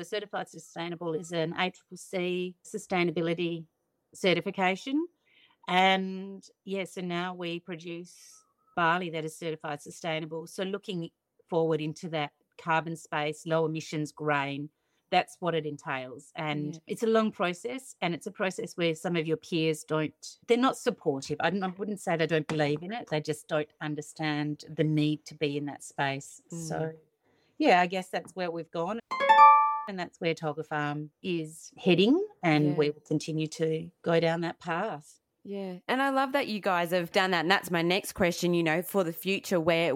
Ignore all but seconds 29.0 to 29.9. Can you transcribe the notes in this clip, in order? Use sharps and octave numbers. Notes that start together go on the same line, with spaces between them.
C6
C#5
A5
D6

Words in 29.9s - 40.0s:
And that's where Tolga Farm is heading. And yeah. we will continue to go down that path. Yeah. And I love that you guys have done that. And that's my next question, you know, for the future, where